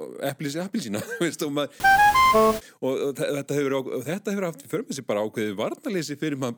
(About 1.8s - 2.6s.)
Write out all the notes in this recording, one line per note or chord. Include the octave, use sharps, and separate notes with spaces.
G5
G#5
C6
A3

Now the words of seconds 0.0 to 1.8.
eplið sér eplið sína veist, og,